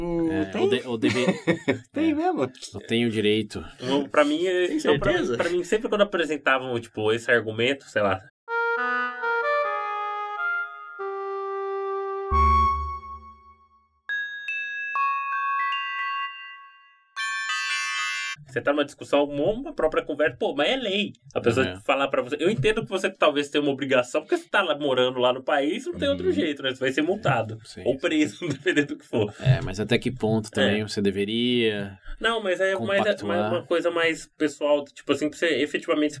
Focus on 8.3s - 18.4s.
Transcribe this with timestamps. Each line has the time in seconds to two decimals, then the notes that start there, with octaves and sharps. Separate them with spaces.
8.49 A#4
8.77 B3
9.22 A#4
9.43 D5
9.64 G#4
10.38 F5
11.00 G4
12.31 D2 C#6
14.09 G#6
14.48 E7
14.95 C#6
15.32 G6
15.59 B6
15.72 F7
15.99 B6
17.17 C#6 G6 A6 D7 G7
17.49 D#6 G6 B6 E7 F#7
17.69 F#6 A6 C7 D7 E7 F#7
17.95 D#6 G#6 E7 G7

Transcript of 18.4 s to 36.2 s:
você tá numa discussão, uma própria conversa, pô, mas é lei. A pessoa é. falar para você. Eu entendo que você talvez tenha uma obrigação, porque você tá lá morando lá no país, não tem outro uhum. jeito, né? Você vai ser multado. Sim, ou preso, sim. dependendo do que for. É, mas até que ponto também você deveria. Não, mas é mais, é mais uma coisa mais pessoal, tipo assim, pra você efetivamente